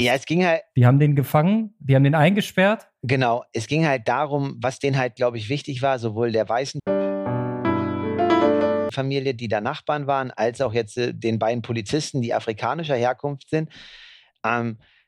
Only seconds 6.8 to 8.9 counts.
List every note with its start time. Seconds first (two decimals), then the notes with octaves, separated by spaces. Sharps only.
6.87 G3 D4
7.26 B2
7.65 G2 E4
8.03 A3
8.19 F4
8.30 E4
8.41 A3 D4
8.61 D4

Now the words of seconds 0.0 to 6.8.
Ja, es ging halt. Die haben den gefangen, die haben den eingesperrt. Genau, es ging halt darum, was denen halt, glaube ich, wichtig war, sowohl der weißen